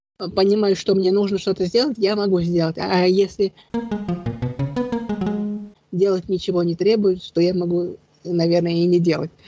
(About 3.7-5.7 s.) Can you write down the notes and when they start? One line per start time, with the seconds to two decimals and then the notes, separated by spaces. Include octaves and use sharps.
3.74 A#3
3.91 G#3
4.08 F3
4.26 A#2
4.42 B2
4.59 C#3
4.76 B3
4.92 A#3
5.09 G#3
5.21 F#3
5.26 G#3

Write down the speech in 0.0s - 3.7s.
понимаю, что мне нужно что-то сделать, я могу сделать. А если